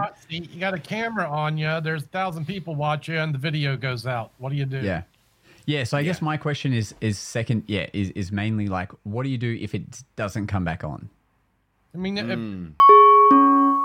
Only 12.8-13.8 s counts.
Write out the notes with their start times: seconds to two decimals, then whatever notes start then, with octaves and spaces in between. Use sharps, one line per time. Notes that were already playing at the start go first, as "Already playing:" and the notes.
Already playing: C#6
12.89 G#4
13.31 C#4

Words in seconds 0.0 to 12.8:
hot seat. You got a camera on you. There's a thousand people watching, and the video goes out. What do you do? Yeah. Yeah, so I guess my question is is second yeah, is is mainly like what do you do if it doesn't come back on? I mean, if, hmm.